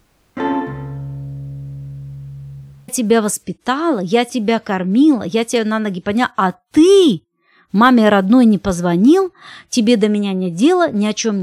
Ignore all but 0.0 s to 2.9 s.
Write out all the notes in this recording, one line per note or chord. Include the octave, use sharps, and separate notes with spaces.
C4 C#4 F4 A4
C#2